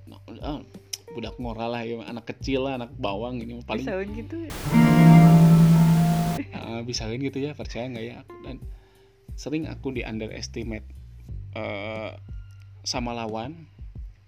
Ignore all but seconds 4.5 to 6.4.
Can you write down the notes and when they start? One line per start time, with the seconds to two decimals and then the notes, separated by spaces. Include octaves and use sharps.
4.64 D3
4.71 E3 A#3
4.84 F3
4.97 E3
5.10 G3
5.24 A3
5.50 A3
5.76 A#3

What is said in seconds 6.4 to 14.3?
Ah, bisain gitu ya percaya nggak ya aku dan sering aku di underestimate eh, sama lawan